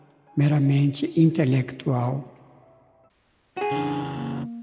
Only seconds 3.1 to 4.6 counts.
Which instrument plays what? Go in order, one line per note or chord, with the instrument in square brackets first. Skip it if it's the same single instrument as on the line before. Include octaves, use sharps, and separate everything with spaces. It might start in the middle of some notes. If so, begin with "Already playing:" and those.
[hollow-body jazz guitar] F#4 G#4
[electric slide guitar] C#3 E3 [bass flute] D4
[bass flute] A#3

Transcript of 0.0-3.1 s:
meramente intelectual.